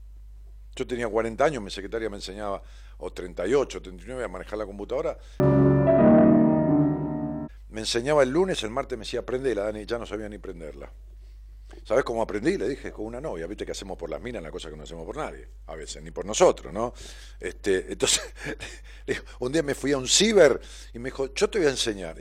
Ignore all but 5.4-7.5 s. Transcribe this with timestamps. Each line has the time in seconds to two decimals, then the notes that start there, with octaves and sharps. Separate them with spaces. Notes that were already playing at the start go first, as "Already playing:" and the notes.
Already playing: C#2 C#3 F#3 D5
5.87 E5
5.98 F#2 D#3 G3 A#3 D#5
6.68 D3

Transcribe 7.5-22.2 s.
Me enseñaba el lunes, el martes me decía, prendela, Dani, ya no sabía ni prenderla. ¿Sabes cómo aprendí? Le dije, con una novia, viste que hacemos por las minas la cosa que no hacemos por nadie, a veces, ni por nosotros, ¿no? Este, entonces, un día me fui a un ciber y me dijo, yo te voy a enseñar.